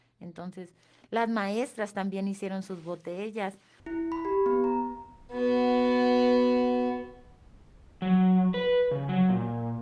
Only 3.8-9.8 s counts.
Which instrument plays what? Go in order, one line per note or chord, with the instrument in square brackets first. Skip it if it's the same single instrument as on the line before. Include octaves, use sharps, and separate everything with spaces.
[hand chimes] E4
B5
G4
B3
A#5
[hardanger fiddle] B3 F#4
[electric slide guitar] F#3
B4
C#3
F#3
A#2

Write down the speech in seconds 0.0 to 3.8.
Entonces, las maestras también hicieron sus botellas.